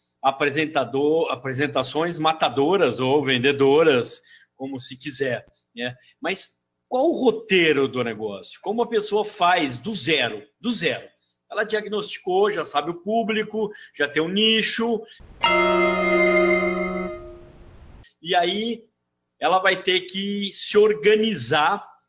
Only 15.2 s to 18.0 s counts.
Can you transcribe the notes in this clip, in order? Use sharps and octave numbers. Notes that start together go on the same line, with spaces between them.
F#3 F4 D#5 E5 A#5 C7